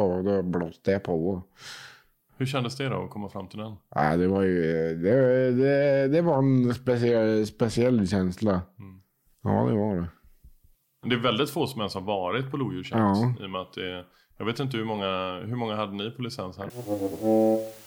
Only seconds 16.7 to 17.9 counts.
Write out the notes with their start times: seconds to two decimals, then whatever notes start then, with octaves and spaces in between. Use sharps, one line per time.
16.72 B2
16.84 G#2
16.95 G2
17.07 E2
17.19 A2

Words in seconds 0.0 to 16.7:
och då blåste jag på. Hur kändes det då att komma fram till den? Ja, det var ju det, det, det var en speciell, speciell känsla. Ja, det var det. Det är väldigt få som ens har varit på lodjursjakt. Ja. I och med att det, jag vet inte hur många, hur många hade ni på licens här?